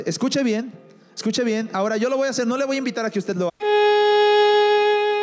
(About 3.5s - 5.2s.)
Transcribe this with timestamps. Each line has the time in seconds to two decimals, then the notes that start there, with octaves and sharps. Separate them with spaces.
3.63 G#4